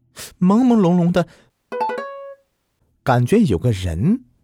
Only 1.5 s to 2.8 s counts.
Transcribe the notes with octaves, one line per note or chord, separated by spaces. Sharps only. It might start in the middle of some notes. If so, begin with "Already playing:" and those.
B4
A5
B4
C#5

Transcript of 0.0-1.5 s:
朦朦胧胧的